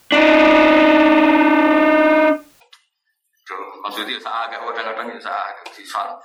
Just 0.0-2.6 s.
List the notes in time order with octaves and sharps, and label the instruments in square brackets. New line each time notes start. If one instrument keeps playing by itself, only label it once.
[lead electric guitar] D4 D#4